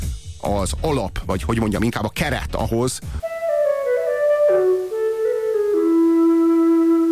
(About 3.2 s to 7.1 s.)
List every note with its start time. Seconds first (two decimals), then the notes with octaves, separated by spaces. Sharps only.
3.23 E5
3.44 E5
3.49 D5
3.64 C#5
3.85 B4
3.97 E5
4.07 D5
4.28 D5
4.49 F#4
4.91 A4
5.11 A4
5.25 B4
5.32 A4
5.54 G#4
5.74 E4